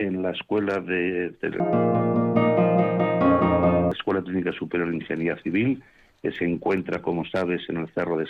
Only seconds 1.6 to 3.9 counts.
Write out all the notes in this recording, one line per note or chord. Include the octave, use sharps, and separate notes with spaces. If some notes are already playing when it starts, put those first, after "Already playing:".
Already playing: F3 D#4 F4 G#4
A#2
A#2
A#2
A#2 D#4
F3
F3 D#4
F3 D#4
F2 C#4
F2 D#4
F3 D#4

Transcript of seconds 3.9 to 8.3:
Escuela Técnica Superior de Ingeniería Civil, que se encuentra, como sabes, en el Cerro de